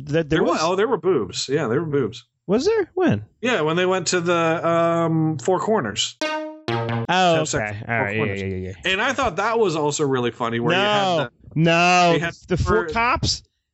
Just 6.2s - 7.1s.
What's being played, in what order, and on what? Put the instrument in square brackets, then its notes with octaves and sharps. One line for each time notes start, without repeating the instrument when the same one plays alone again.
[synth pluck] D#4
A#2
A#2